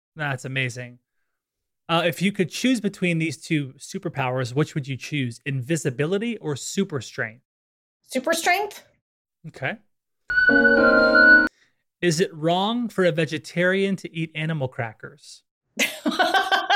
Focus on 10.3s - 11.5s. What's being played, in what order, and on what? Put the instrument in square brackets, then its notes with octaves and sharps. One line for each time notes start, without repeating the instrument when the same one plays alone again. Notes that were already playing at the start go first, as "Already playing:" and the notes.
Already playing: [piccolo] F#6
[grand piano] A#3 C#4
[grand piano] C4 D#4 [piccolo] F6
[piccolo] F6
F#6